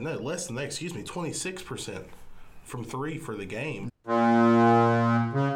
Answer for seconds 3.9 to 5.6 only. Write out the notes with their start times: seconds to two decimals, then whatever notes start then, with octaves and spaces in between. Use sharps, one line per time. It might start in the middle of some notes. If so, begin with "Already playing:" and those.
4.07 A#2
5.33 C#3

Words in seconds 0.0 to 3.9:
no, less than that, excuse me, 26% from three for the game.